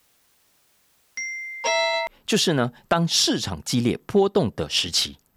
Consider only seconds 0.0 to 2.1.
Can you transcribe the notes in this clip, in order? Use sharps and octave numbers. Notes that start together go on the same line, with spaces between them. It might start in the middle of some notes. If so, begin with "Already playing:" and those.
C7
E5 A#5 C7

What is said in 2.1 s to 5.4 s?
就是呢，当市场激烈波动的时期，